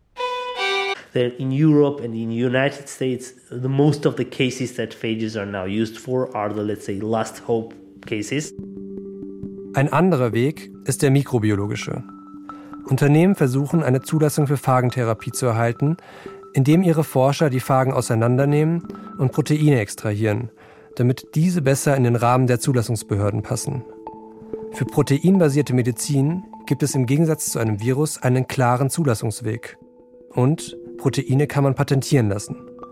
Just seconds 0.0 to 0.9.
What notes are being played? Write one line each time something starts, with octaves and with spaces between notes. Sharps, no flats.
B4
G4 F#5